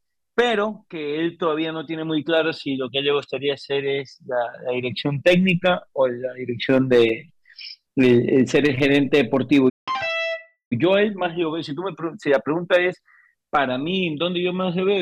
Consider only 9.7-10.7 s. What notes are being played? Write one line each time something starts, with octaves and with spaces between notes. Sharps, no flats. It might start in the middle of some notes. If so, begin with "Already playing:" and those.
C6
G5
E5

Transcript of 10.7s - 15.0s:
Yo él más lo veo, si, tú me, si la pregunta es, para mí, ¿dónde yo más lo veo?